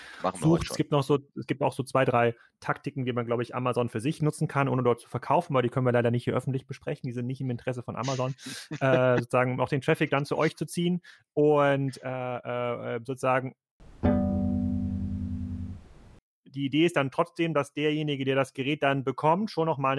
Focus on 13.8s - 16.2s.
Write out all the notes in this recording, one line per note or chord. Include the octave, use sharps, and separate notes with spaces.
F#1 E2 G3 B3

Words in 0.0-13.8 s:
Machen sucht. Es gibt noch so, es gibt auch so zwei, drei Taktiken, wie man, glaube ich, Amazon für sich nutzen kann, ohne dort zu verkaufen, weil die können wir leider nicht hier öffentlich besprechen. Die sind nicht im Interesse von Amazon, äh, sozusagen auch den Traffic dann zu euch zu ziehen und äh, äh, sozusagen